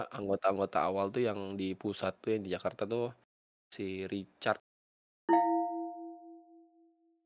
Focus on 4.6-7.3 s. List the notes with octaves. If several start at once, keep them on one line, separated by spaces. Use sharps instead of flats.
E4 F5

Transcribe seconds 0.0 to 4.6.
mhm. anggota-anggota awal tuh yang di pusat tuh, yang di Jakarta tuh, si Richard